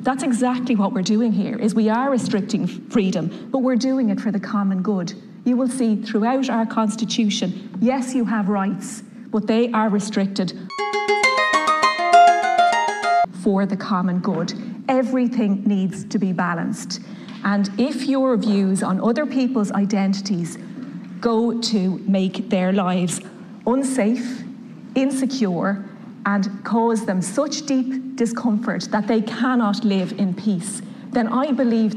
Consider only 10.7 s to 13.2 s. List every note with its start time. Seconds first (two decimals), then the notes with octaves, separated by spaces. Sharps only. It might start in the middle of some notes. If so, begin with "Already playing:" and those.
Already playing: C#6
10.78 G#4
10.93 G#4
11.08 G#4
11.23 C5 C6
11.37 D#5
11.53 D#4 C#6
11.67 D#4 D#6
11.82 D#5 C6
11.98 F4
12.12 G#4 F5
12.27 F4 G#5
12.42 F4 F#5
12.58 D#5 F5
12.72 G#4 A#5
12.88 G#4 G#5
13.03 D#5 F5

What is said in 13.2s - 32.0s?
for the common good. Everything needs to be balanced. And if your views on other people's identities go to make their lives unsafe, insecure, and cause them such deep discomfort that they cannot live in peace, then I believe